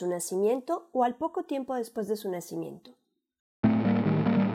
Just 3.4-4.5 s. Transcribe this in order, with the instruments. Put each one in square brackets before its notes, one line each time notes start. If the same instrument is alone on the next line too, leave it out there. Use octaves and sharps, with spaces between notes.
[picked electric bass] A2 A3 C4
G3 A#3
A2 D#3 G3
G3 A#3
G3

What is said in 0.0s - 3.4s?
nacimiento o al poco tiempo después de su nacimiento.